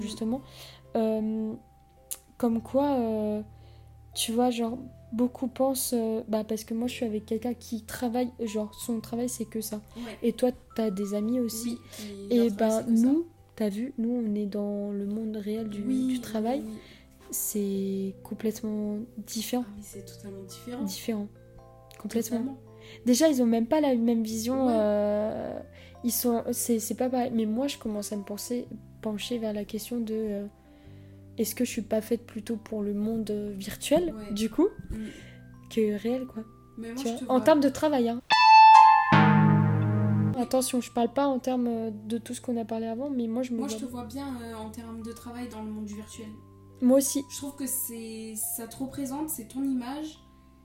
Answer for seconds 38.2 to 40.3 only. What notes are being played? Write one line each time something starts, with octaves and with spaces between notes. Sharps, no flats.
A5 B5
G#5 A#5 C6
A2 D#3 G#3